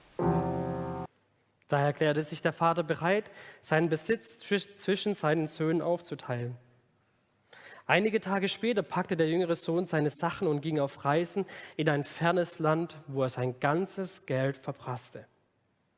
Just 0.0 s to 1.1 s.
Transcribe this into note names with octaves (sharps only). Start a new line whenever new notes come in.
E2 C3 F3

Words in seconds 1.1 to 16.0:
Da erklärte sich der Vater bereit, seinen Besitz zwischen seinen Söhnen aufzuteilen. Einige Tage später packte der jüngere Sohn seine Sachen und ging auf Reisen in ein fernes Land, wo er sein ganzes Geld verprasste.